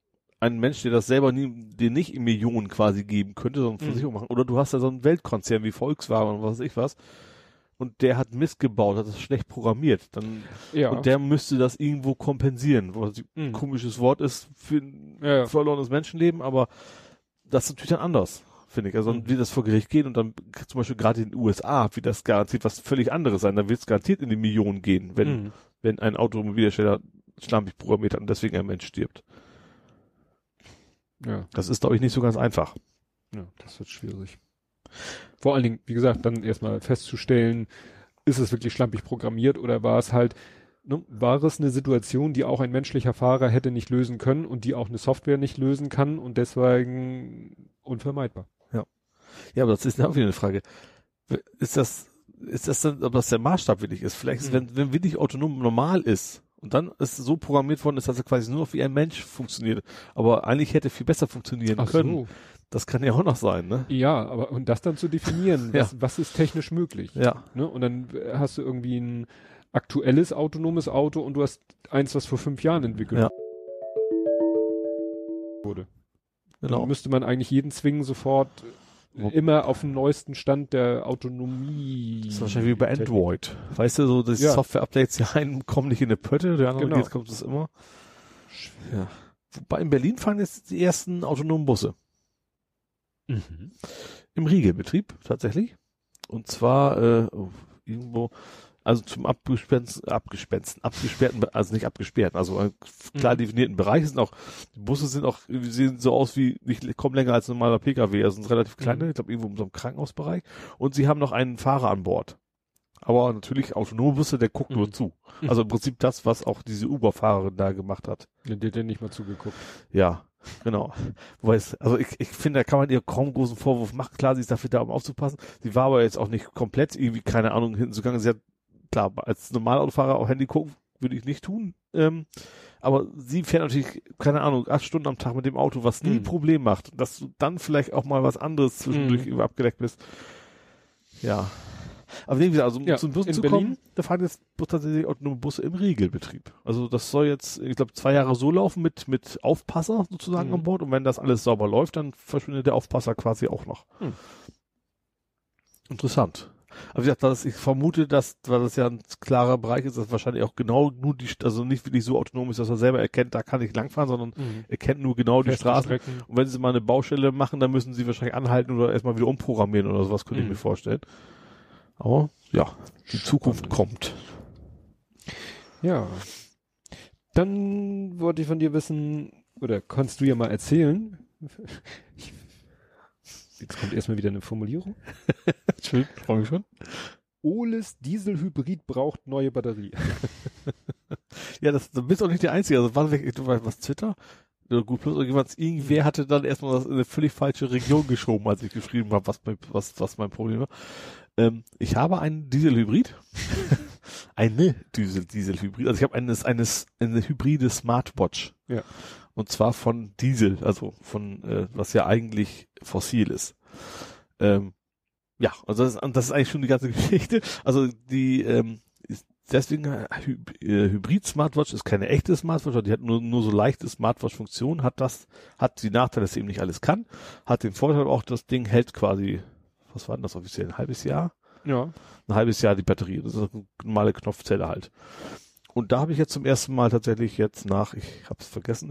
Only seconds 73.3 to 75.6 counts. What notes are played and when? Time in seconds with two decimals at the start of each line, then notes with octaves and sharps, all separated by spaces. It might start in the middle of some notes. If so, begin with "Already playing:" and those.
Already playing: F#4 C#5 E5
73.38 A4
73.53 F#4
73.68 C#5
73.82 E5
73.96 A4
74.11 E4
74.26 D5
74.40 E4
74.55 A4
74.69 E4
74.84 D5
74.99 E4
75.13 A4
75.28 E4
75.43 D5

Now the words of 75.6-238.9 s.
wurde. Genau. Dann müsste man eigentlich jeden zwingen, sofort immer auf dem neuesten Stand der Autonomie. Das ist wahrscheinlich wie bei Android. Weißt du, so, die Ja. Software-Updates, die einen kommen nicht in eine Pötte, der andere Genau. jetzt kommt es immer. Ja. Wobei in Berlin fahren jetzt die ersten autonomen Busse. Mhm. Im Riegelbetrieb, tatsächlich. Und zwar, äh, irgendwo, also zum abgesperrten, abgesperrten, abgesperrten, also nicht abgesperrten, also klar Mhm. definierten Bereich sind auch, die Busse sind auch, sehen so aus wie, nicht, kommen länger als ein normaler Pkw, also sind relativ kleine, Mhm. ich glaube irgendwo in so einem Krankenhausbereich. Und sie haben noch einen Fahrer an Bord. Aber natürlich autonome Busse, der guckt nur Mhm. zu. Also im Prinzip das, was auch diese Uber-Fahrerin da gemacht hat. Ja, Der hat ja nicht mal zugeguckt. Ja, genau. Wobei es, also ich, ich finde, da kann man ihr kaum großen Vorwurf machen. Klar, sie ist dafür da, um aufzupassen. Sie war aber jetzt auch nicht komplett irgendwie, keine Ahnung, hinten zugange. Sie hat, klar, als Normalautofahrer auch Handy gucken, würde ich nicht tun. Ähm, aber sie fährt natürlich, keine Ahnung, acht Stunden am Tag mit dem Auto, was nie Mhm. ein Problem macht. Dass du dann vielleicht auch mal was anderes zwischendurch Mhm. über abgedeckt bist. Ja. Aber wie gesagt, also um Ja, zu den Bussen in zu Berlin- kommen, da fahren jetzt tatsächlich autonome Busse im Regelbetrieb. Also das soll jetzt, ich glaube, zwei Jahre so laufen mit, mit Aufpasser sozusagen Mhm. an Bord. Und wenn das alles sauber läuft, dann verschwindet der Aufpasser quasi auch noch. Mhm. Interessant. Aber wie gesagt, das, ich vermute, dass, weil das ja ein klarer Bereich ist, dass wahrscheinlich auch genau nur die, also nicht wirklich so autonom ist, dass er selber erkennt, da kann ich langfahren, sondern Mhm. er kennt nur genau die Festen Straßen. Strecken. Und wenn sie mal eine Baustelle machen, dann müssen sie wahrscheinlich anhalten oder erstmal wieder umprogrammieren oder sowas, könnte ich Mhm. mir vorstellen. Aber ja, die Zukunft kommt. Ja. Dann wollte ich von dir wissen, oder kannst du ja mal erzählen. Ich, jetzt kommt erstmal wieder eine Formulierung. Schön, freue mich schon. Oles Dieselhybrid braucht neue Batterie. Ja, das, du bist auch nicht der Einzige. Also war weg, du weißt was Twitter? Oder gut plus irgendwas, irgendwer hatte dann erstmal das in eine völlig falsche Region geschoben, als ich geschrieben habe, was mein, was, was mein Problem war. Ähm, ich habe einen Dieselhybrid. eine Diesel, Dieselhybrid. Also ich habe eines, eines, eine hybride Smartwatch. Ja. Und zwar von Diesel, also von, äh, was ja eigentlich fossil ist. Ähm, ja, also das, ist- das ist eigentlich schon die ganze Geschichte. Also die, ähm, ist deswegen äh, Hy äh, Hybrid Smartwatch ist keine echte Smartwatch, die hat nur, nur so leichte Smartwatch-Funktionen, hat das, hat die Nachteile, dass sie eben nicht alles kann, hat den Vorteil auch, das Ding hält quasi, was war denn das offiziell, ein halbes Jahr? Ja. ein halbes Jahr die Batterie. Das ist eine normale Knopfzelle halt. Und da habe ich jetzt zum ersten Mal tatsächlich jetzt nach, ich habe es vergessen,